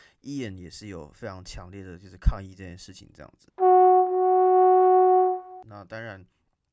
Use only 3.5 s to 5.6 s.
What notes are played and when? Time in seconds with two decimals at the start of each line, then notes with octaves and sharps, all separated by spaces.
3.61 F#4
4.09 F#4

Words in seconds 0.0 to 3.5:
伊恩也是有非常强烈的就是抗议这件事情这样子。